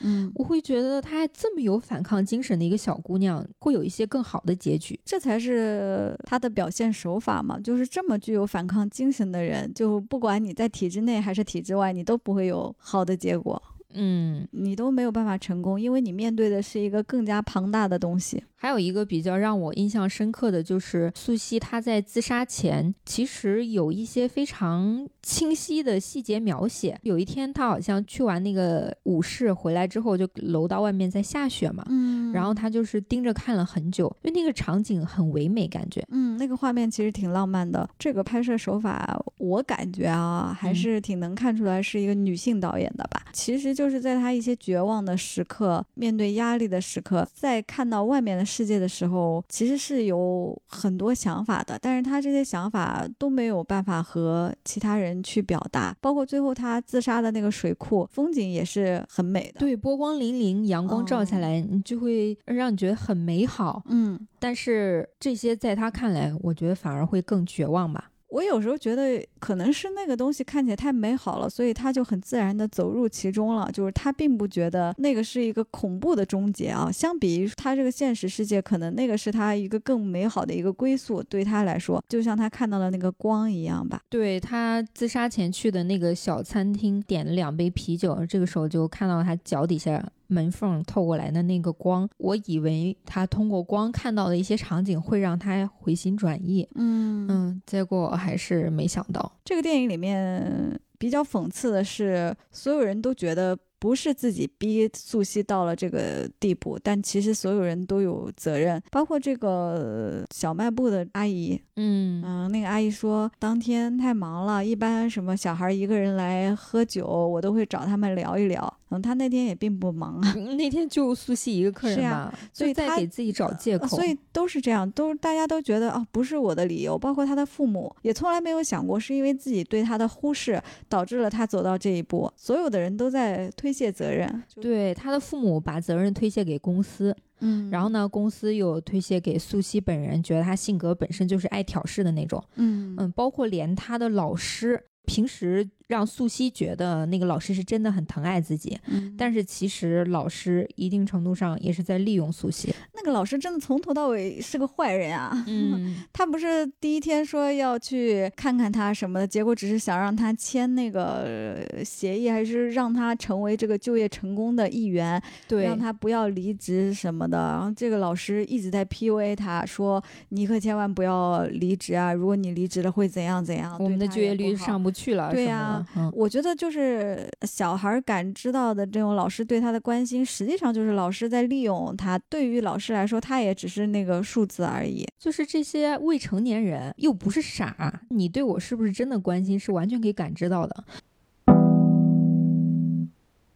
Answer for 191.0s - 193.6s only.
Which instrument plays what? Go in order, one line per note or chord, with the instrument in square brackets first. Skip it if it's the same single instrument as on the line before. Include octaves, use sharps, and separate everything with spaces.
[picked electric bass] E3 G3 B3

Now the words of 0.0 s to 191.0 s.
嗯，我会觉得她这么有反抗精神的一个小姑娘，会有一些更好的结局。这才是她的表现手法嘛，就是这么具有反抗精神的人，就不管你在体制内还是体制外，你都不会有好的结果。嗯，你都没有办法成功，因为你面对的是一个更加庞大的东西。还有一个比较让我印象深刻的就是素汐，她在自杀前其实有一些非常清晰的细节描写。有一天，她好像去完那个舞室回来之后，就楼道外面在下雪嘛，嗯，然后他就是盯着看了很久，因为那个场景很唯美，感觉，嗯，那个画面其实挺浪漫的。这个拍摄手法，我感觉啊，还是挺能看出来是一个女性导演的吧。其实就是在她一些绝望的时刻、面对压力的时刻，在看到外面的世界的时候，其实是有很多想法的，但是她这些想法都没有办法和其他人去表达。包括最后她自杀的那个水库，风景也是很美的，对，波光粼粼，阳光照下来，你就会让你觉得很美好。嗯，但是这些在他看来，我觉得反而会更绝望吧。我有时候觉得可能是那个东西看起来太美好了，所以他就很自然的走入其中了。就是他并不觉得那个是一个恐怖的终结啊。相比于他这个现实世界，可能那个是他一个更美好的一个归宿。对他来说，就像他看到了那个光一样吧。对他自杀前去的那个小餐厅，点了两杯啤酒，这个时候就看到他脚底下。门缝透过来的那个光，我以为他通过光看到的一些场景会让他回心转意，嗯嗯，结果还是没想到。这个电影里面比较讽刺的是，所有人都觉得。不是自己逼素汐到了这个地步，但其实所有人都有责任，包括这个小卖部的阿姨。嗯嗯，那个阿姨说当天太忙了，一般什么小孩一个人来喝酒，我都会找他们聊一聊。嗯，他那天也并不忙啊， 那天就素汐一个客人吧，所以他给自己找借口，所以都是这样，都大家都觉得啊，不是我的理由，包括他的父母也从来没有想过是因为自己对他的忽视导致了他走到这一步，所有的人都在推。推卸责任，对他的父母把责任推卸给公司，嗯，然后呢，公司又推卸给素汐本人，觉得他性格本身就是爱挑事的那种，嗯嗯，包括连他的老师平时。让素汐觉得那个老师是真的很疼爱自己，但是其实老师一定程度上也是在利用素汐。那个老师真的从头到尾是个坏人啊！嗯， 他不是第一天说要去看看他什么的，结果只是想让他签那个协议，还是让他成为这个就业成功的一员，对，让他不要离职什么的。然后这个老师一直在 PUA 他，说你可千万不要离职啊！如果你离职了会怎样怎样？我们的就业率上不去了，对呀。我觉得就是小孩感知到的这种老师对他的关心，实际上就是老师在利用他。对于老师来说，他也只是那个数字而已。就是这些未成年人又不是傻，你对我是不是真的关心，是完全可以感知到的。